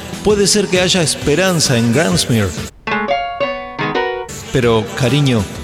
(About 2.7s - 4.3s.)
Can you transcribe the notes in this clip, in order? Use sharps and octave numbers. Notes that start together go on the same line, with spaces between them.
G#3 A3
C#5 F5
B3 C#5
D#3 G#3 B3
F#4 A#4 B4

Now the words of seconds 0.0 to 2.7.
Puede ser que haya esperanza en Gransmere,